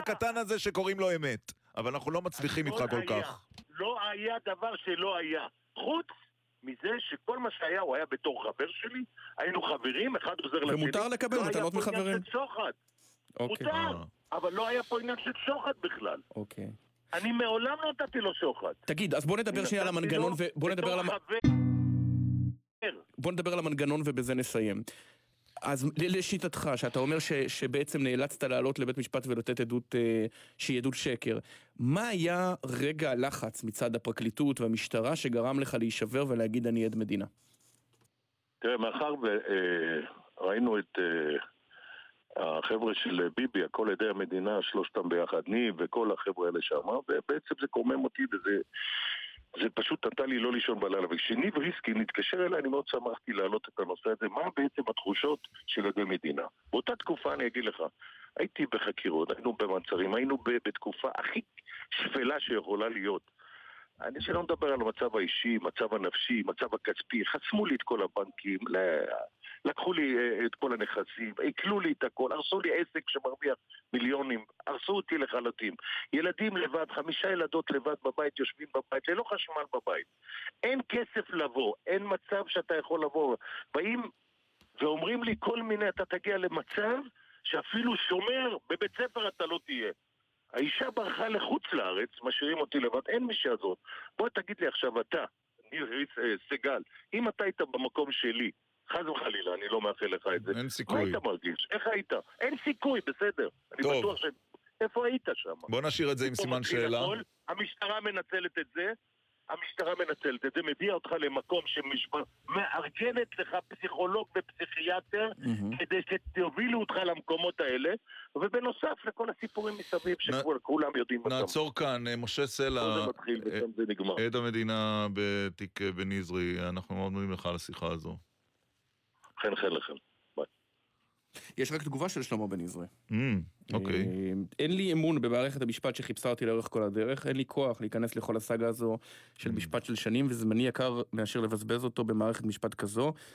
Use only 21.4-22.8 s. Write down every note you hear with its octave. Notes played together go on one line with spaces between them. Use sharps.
F#2 B2 B3 D4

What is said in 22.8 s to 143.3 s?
בוא נדבר על המנגנון ובזה נסיים. אז לשיטתך, שאתה אומר ש, שבעצם נאלצת לעלות לבית משפט ולתת עדות אה, שהיא עדות שקר, מה היה רגע הלחץ מצד הפרקליטות והמשטרה שגרם לך להישבר ולהגיד אני עד מדינה? תראה, מאחר וראינו את אה, החבר'ה של ביבי, הכל עדי המדינה, שלושתם ביחד, ניב וכל החבר'ה האלה שם, ובעצם זה קומם אותי וזה... זה פשוט נתן לי לא לישון בלילה. וכשניב ריסקין התקשר אליי, אני מאוד שמחתי להעלות את הנושא הזה, מה בעצם התחושות של עדי מדינה. באותה תקופה, אני אגיד לך, הייתי בחקירות, היינו במעצרים, היינו בתקופה הכי שפלה שיכולה להיות. אני שלא מדבר על המצב האישי, מצב הנפשי, מצב הכספי, חסמו לי את כל הבנקים, לקחו לי אה, את כל הנכסים, עיקלו לי את הכל, הרסו לי עסק שמרוויח מיליונים, הרסו אותי לחלוטין. ילדים לבד, חמישה ילדות לבד בבית, יושבים בבית, ללא חשמל בבית. אין כסף לבוא, אין מצב שאתה יכול לבוא. באים ואומרים לי כל מיני, אתה תגיע למצב שאפילו שומר בבית ספר אתה לא תהיה. האישה ברחה לחוץ לארץ, משאירים אותי לבד, אין מי שיעזור. בוא תגיד לי עכשיו אתה, ניר אה, סגל, אם אתה היית במקום שלי, חס וחלילה, אני לא מאחל לך את זה. אין סיכוי. מה היית מרגיש? איך היית? אין סיכוי, בסדר. אני טוב. בטוח ש... איפה היית שם? בוא נשאיר את זה עם סימן שאלה. הכל, המשטרה מנצלת את זה, המשטרה מנצלת את זה, מביאה אותך למקום שמארגנת לך פסיכולוג ופסיכיאטר כדי שתובילו אותך למקומות האלה, ובנוסף לכל הסיפורים מסביב שכולם יודעים אותם. נעצור כאן, אה, משה סלע, זה מתחיל ושם זה נגמר. עד המדינה בתיק אה, בניזרי, אנחנו מאוד מודים לך על השיחה הזו. חן חן לכם. יש רק תגובה של שלמה בן יזרי. Mm, אוקיי. אה, אין לי אמון במערכת המשפט שחיפשה אותי לאורך כל הדרך, אין לי כוח להיכנס לכל הסאגה הזו של משפט של שנים, וזמני יקר מאשר לבזבז אותו במערכת משפט כזו.